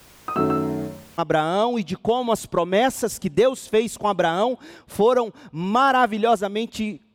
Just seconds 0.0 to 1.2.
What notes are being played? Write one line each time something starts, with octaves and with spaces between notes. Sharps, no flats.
D#6
F#2 D#3 F#3 A3 E6
E6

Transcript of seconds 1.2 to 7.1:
Abraão e de como as promessas que Deus fez com Abraão foram maravilhosamente